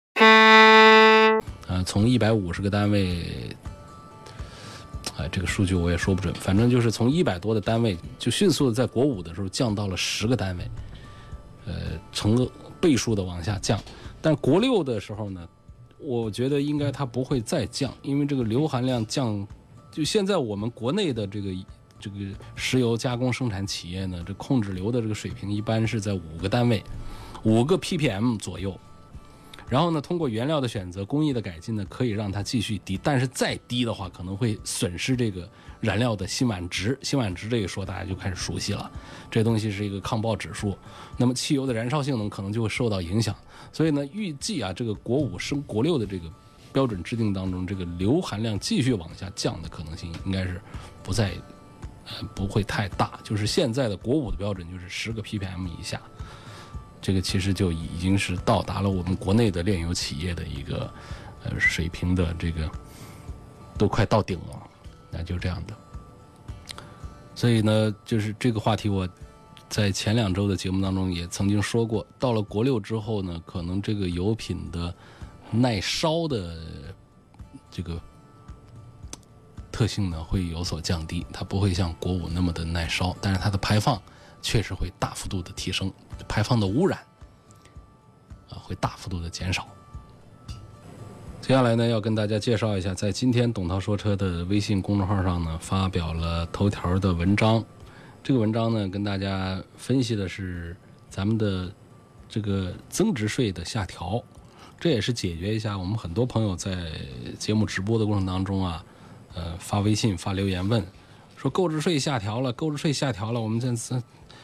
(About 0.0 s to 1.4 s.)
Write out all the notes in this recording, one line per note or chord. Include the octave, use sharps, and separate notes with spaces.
A3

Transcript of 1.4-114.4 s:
啊，从一百五十个单位，啊，这个数据我也说不准，反正就是从一百多的单位，就迅速的在国五的时候降到了十个单位，呃，成倍数的往下降。但国六的时候呢，我觉得应该它不会再降，因为这个硫含量降，就现在我们国内的这个这个石油加工生产企业呢，这控制硫的这个水平一般是在五个单位，五个 ppm 左右。然后呢，通过原料的选择、工艺的改进呢，可以让它继续低。但是再低的话，可能会损失这个燃料的辛烷值。辛烷值这一说，大家就开始熟悉了。这东西是一个抗爆指数，那么汽油的燃烧性能可能就会受到影响。所以呢，预计啊，这个国五升国六的这个标准制定当中，这个硫含量继续往下降的可能性应该是不再呃不会太大。就是现在的国五的标准就是十个 ppm 以下。这个其实就已经是到达了我们国内的炼油企业的一个呃水平的这个都快到顶了，那就这样的。所以呢，就是这个话题，我在前两周的节目当中也曾经说过，到了国六之后呢，可能这个油品的耐烧的这个特性呢会有所降低，它不会像国五那么的耐烧，但是它的排放确实会大幅度的提升，排放的污染啊会大幅度的减少。接下来呢，要跟大家介绍一下，在今天董涛说车的微信公众号上呢，发表了头条的文章。这个文章呢，跟大家分析的是咱们的这个增值税的下调，这也是解决一下我们很多朋友在节目直播的过程当中啊，呃，发微信发留言问说购置税下调了，购置税下调了，我们这次